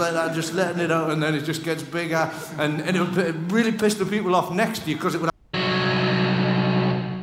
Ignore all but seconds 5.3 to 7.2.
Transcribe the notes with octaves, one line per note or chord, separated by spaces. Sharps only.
C2 F#3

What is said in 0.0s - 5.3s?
like that, just letting it out, and then it just gets bigger. And, and it would really piss the people off next to you because it would